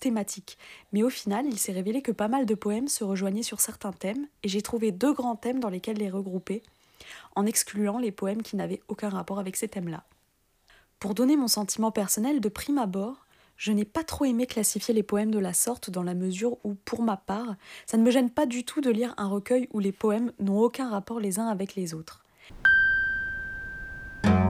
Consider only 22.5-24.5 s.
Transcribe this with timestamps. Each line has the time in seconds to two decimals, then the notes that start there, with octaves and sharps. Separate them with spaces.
22.65 G6
24.24 F#2 G#3